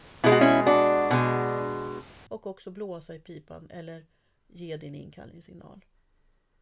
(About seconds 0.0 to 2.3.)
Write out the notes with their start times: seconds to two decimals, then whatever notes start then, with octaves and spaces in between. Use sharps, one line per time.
0.24 B2 G#3 E4
0.32 F#4
0.41 C#4 E4
0.67 D4 F#4
1.11 B2 G#3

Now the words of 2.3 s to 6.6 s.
Och också blåsa i pipan eller ge din inkallningssignal.